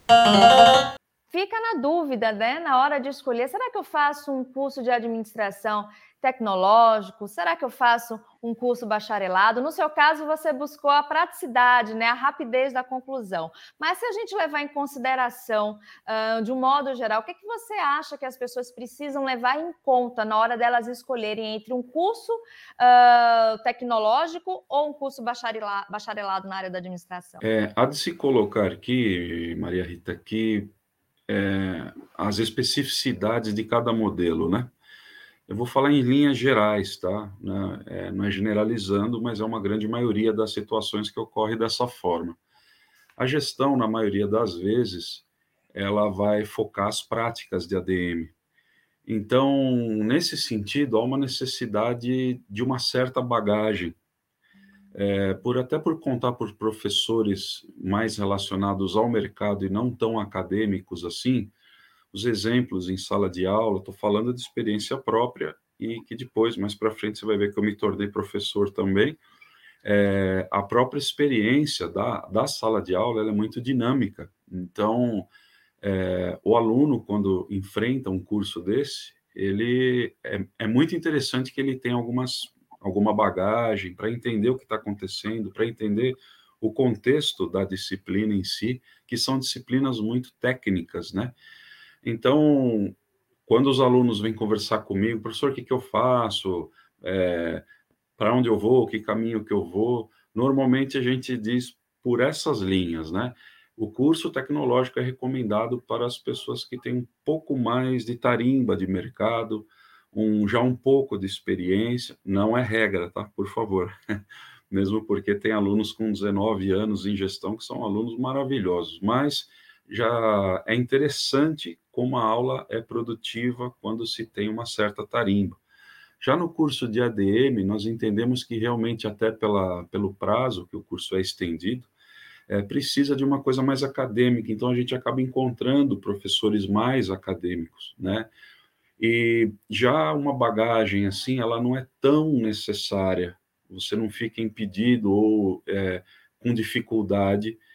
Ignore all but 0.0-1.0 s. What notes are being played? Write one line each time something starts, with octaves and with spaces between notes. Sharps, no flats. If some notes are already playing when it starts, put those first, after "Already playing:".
A#3
G#3
G3
A#3
C4
A#3
C4
C#4